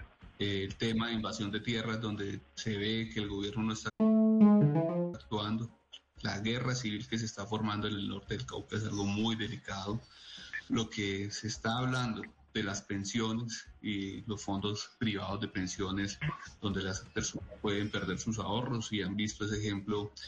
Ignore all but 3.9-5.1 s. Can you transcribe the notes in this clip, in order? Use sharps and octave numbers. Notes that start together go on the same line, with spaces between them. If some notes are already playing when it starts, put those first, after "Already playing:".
A3
G#3
D3
E3
F3